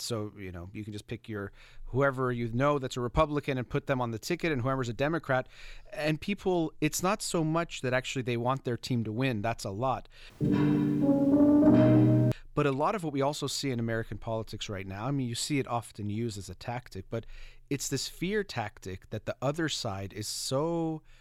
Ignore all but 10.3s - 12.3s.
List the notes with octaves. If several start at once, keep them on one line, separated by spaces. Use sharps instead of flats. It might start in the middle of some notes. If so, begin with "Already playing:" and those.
D3 G3 A#3
C#4
D4
B2 G3 A#3 D#4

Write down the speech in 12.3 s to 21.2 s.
But a lot of what we also see in American politics right now, I mean, you see it often used as a tactic, but it's this fear tactic that the other side is so